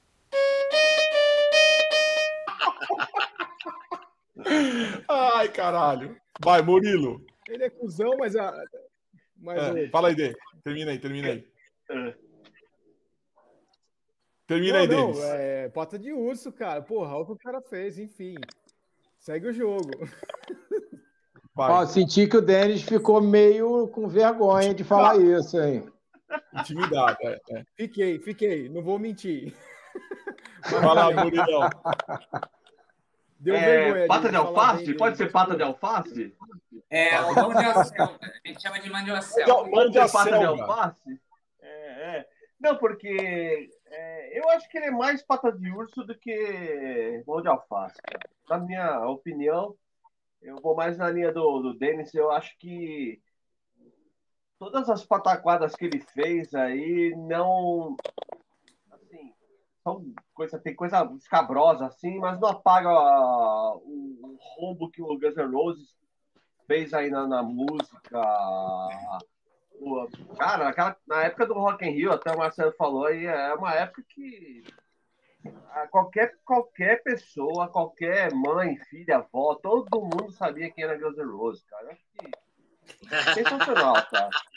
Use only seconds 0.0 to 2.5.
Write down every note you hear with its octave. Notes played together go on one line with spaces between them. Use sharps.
C#5
D#5
D5
D#5
D#5